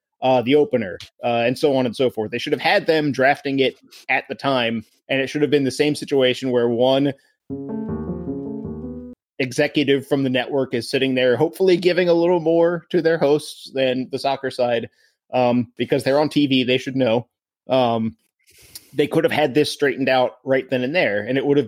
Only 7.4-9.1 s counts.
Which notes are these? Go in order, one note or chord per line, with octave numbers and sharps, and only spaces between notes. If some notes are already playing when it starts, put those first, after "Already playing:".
C#3
A3
D#2
F3
C#3
A3
D#2
B3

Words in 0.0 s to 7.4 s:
uh, the opener," uh, and so on and so forth. They should have had them drafting it at the time, and it should have been the same situation where one